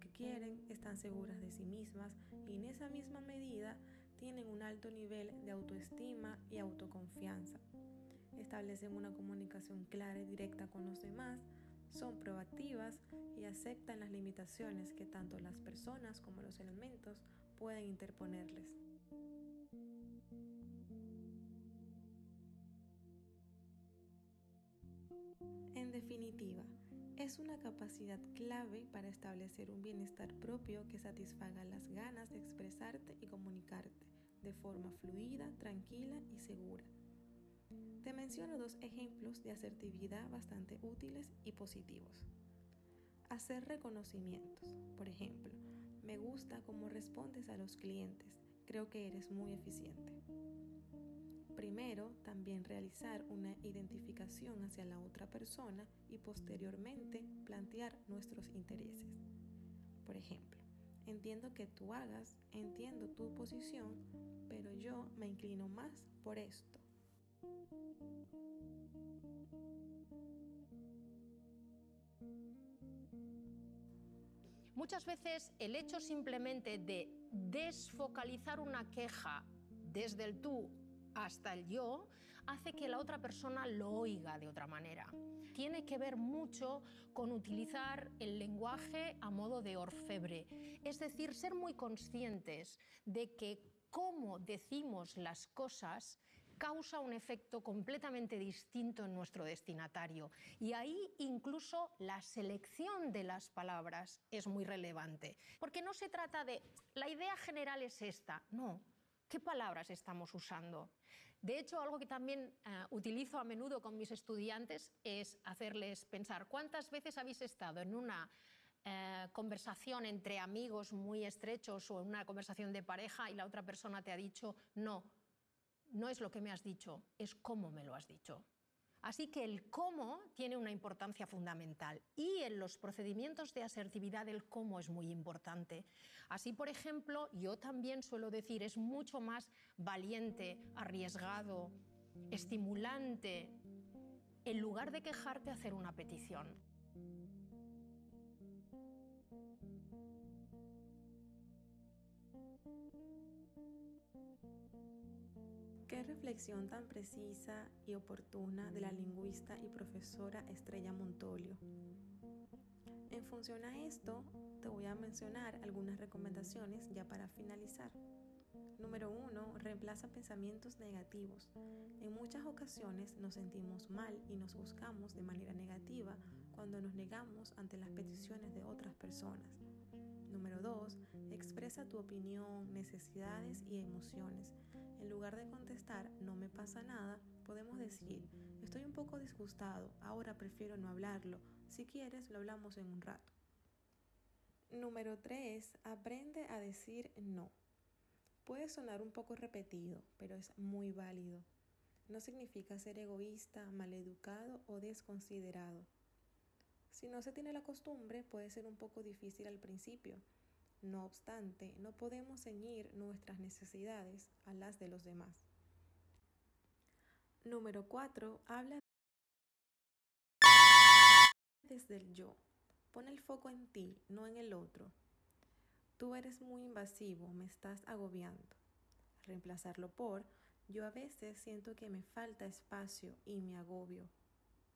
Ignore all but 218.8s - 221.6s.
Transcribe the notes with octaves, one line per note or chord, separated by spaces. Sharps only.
B5 C#6 A6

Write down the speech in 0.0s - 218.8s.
que quieren, están seguras de sí mismas y en esa misma medida tienen un alto nivel de autoestima y autoconfianza. Establecen una comunicación clara y directa con los demás, son proactivas y aceptan las limitaciones que tanto las personas como los elementos pueden interponerles. En definitiva, es una capacidad clave para establecer un bienestar propio que satisfaga las ganas de expresarte y comunicarte de forma fluida, tranquila y segura te menciono dos ejemplos de asertividad bastante útiles y positivos. Hacer reconocimientos. Por ejemplo, me gusta cómo respondes a los clientes. Creo que eres muy eficiente. Primero, también realizar una identificación hacia la otra persona y posteriormente plantear nuestros intereses. Por ejemplo, entiendo que tú hagas, entiendo tu posición, pero yo me inclino más por esto Muchas veces el hecho simplemente de desfocalizar una queja desde el tú hasta el yo, hace que la otra persona lo oiga de otra manera. Tiene que ver mucho con utilizar el lenguaje a modo de orfebre, es decir, ser muy conscientes de que cómo decimos las cosas causa un efecto completamente distinto en nuestro destinatario. Y ahí incluso la selección de las palabras es muy relevante. Porque no se trata de, la idea general es esta, no. ¿Qué palabras estamos usando? De hecho, algo que también eh, utilizo a menudo con mis estudiantes es hacerles pensar cuántas veces habéis estado en una eh, conversación entre amigos muy estrechos o en una conversación de pareja y la otra persona te ha dicho no, no es lo que me has dicho, es cómo me lo has dicho. Así que el cómo tiene una importancia fundamental y en los procedimientos de asertividad el cómo es muy importante. Así, por ejemplo, yo también suelo decir, es mucho más valiente, arriesgado, estimulante, en lugar de quejarte, hacer una petición. Reflexión tan precisa y oportuna de la lingüista y profesora Estrella Montolio. En función a esto, te voy a mencionar algunas recomendaciones ya para finalizar. Número 1. Reemplaza pensamientos negativos. En muchas ocasiones nos sentimos mal y nos buscamos de manera negativa cuando nos negamos ante las peticiones de otras personas. Número 2. Expresa tu opinión, necesidades y emociones. En lugar de contestar, no me pasa nada, podemos decir, estoy un poco disgustado, ahora prefiero no hablarlo. Si quieres, lo hablamos en un rato. Número 3. Aprende a decir no. Puede sonar un poco repetido, pero es muy válido. No significa ser egoísta, maleducado o desconsiderado. Si no se tiene la costumbre, puede ser un poco difícil al principio. No obstante, no podemos ceñir nuestras necesidades a las de los demás. Número 4. Habla